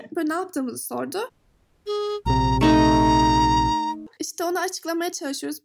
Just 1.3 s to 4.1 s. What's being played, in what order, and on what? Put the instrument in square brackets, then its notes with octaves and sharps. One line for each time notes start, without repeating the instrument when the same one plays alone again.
[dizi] G#4
[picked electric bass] A#1 C3 [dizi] A#5
[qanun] A3 D#4 D#5 [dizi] A#5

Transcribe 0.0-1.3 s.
Böyle ne yaptığımızı sordu.